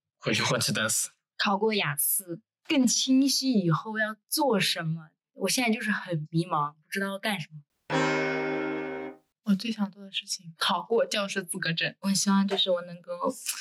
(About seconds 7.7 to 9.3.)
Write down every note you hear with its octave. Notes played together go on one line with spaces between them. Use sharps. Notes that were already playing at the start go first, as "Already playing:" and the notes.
D#2 D#3 C4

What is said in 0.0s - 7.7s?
回去混吃等死。考过雅思，更清晰以后要做什么。我现在就是很迷茫，不知道要干什么。